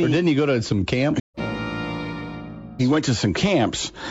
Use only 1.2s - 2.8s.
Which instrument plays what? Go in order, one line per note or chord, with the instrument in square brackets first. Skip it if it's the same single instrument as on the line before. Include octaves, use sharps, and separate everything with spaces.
[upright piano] D#1 A1 [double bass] E3 D4 [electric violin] F4 A#4